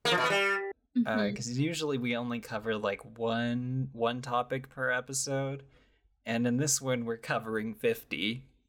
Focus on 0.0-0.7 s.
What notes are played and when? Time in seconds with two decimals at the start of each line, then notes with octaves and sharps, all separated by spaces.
0.05 A#3
0.11 F3
0.18 B2
0.24 B3
0.30 G3